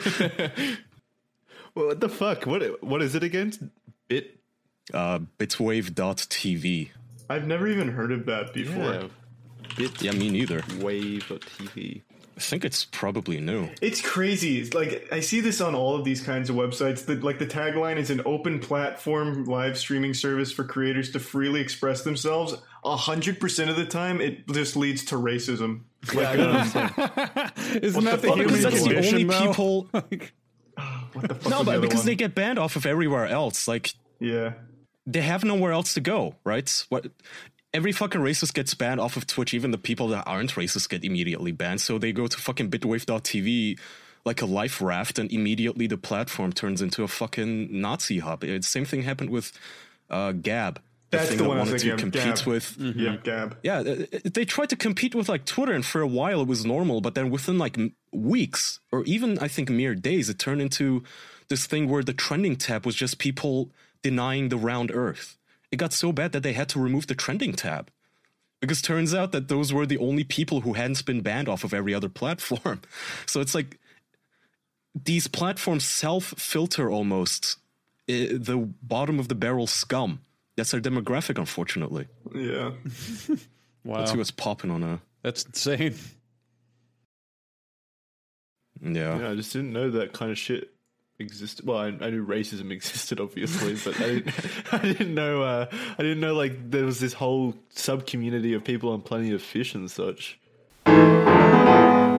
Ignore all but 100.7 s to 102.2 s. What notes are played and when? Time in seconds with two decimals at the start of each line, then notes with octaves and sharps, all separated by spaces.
100.86 G#2 E3 A3
101.26 E2 D3 F3 G#3
101.40 A3
101.53 G#3 B3
101.66 A2 F3 G#3 B3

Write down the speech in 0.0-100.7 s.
Well, what the fuck? What what is it against? Bit uh, Bitwave.tv. I've never even heard of that before. yeah. Bit Yeah, me neither. wave.tv. I think it's probably new. It's crazy. Like I see this on all of these kinds of websites. That like the tagline is an open platform live streaming service for creators to freely express themselves. A hundred percent of the time, it just leads to racism. Yeah, I. Isn't that the fuck? human Because that's the only though? people- Like, What the fuck? No, was the but because one? they get banned off of everywhere else. Like yeah. they have nowhere else to go, right? What every fucking racist gets banned off of Twitch. Even the people that aren't racist get immediately banned. So they go to fucking Bitwave.tv like a life raft, and immediately the platform turns into a fucking Nazi hub. It's same thing happened with uh, Gab. The That's thing the that one I was wanted to thinking compete Gab. with Yeah, Gab. yeah, uh, they tried to compete with like Twitter, and for a while it was normal, but then within like weeks or even I think mere days, it turned into this thing where the trending tab was just people denying the round Earth. It got so bad that they had to remove the trending tab because turns out that those were the only people who hadn't been banned off of every other platform. So it's like these platforms self filter almost uh, the bottom of the barrel scum. That's their demographic, unfortunately. Yeah. wow, Let's see what's popping on a. that's insane. Yeah. Yeah, I just didn't know that kind of shit existed. Well, I, I knew racism existed, obviously, but I didn't, I didn't know. Uh, I didn't know like there was this whole sub community of people on Plenty of Fish and such.